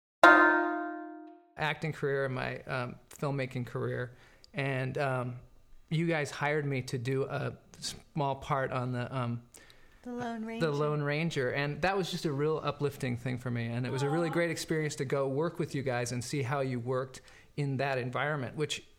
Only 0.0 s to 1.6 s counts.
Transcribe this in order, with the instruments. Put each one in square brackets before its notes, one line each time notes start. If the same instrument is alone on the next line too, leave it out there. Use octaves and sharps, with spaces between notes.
[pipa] D#4 F4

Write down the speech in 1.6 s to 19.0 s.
acting career and my um, filmmaking career. And um, you guys hired me to do a small part on the um, The Lone Ranger. the Lone Ranger, and that was just a real uplifting thing for me. And it was a really great experience to go work with you guys and see how you worked in that environment, which